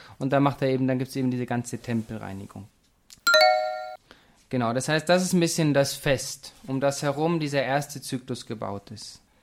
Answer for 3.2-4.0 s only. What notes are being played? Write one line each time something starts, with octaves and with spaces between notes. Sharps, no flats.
F6
D#5
F#5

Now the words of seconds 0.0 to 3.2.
Und da macht er eben, dann gibt es eben diese ganze Tempelreinigung.